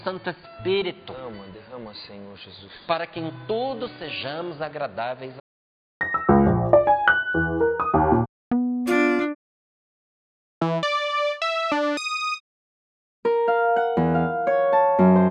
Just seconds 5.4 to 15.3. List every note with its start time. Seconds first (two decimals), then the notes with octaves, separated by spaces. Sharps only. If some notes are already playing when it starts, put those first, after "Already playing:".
6.01 A#6
6.14 E6
6.29 C#2
6.46 A#1
6.73 D5
6.87 G#5
7.08 F#6
7.34 E2
7.60 A#4
7.80 D#6
7.94 D#2
8.12 A#2
8.51 B3
8.87 D4 F4
10.61 E3
10.83 D5
11.42 E5
11.72 D4
11.97 D#6
13.25 A#4
13.48 F5
13.76 F#5
13.97 E2
14.14 F5
14.47 C#5
14.73 A5
14.99 F#2
15.16 C5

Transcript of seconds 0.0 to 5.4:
Santo Espírito, Derrama, derrama, Senhor Jesus. para que em tudo sejamos agradáveis